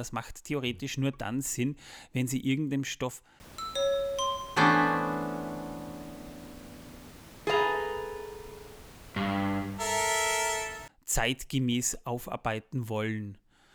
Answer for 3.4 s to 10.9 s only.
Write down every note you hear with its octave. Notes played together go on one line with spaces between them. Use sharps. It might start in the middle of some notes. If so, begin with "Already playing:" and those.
E6
C#5
C6
E3 A3 B3 C#4 D4 C5
G#4 A4 B4 E5 A#5
G2
A4 A#4 E5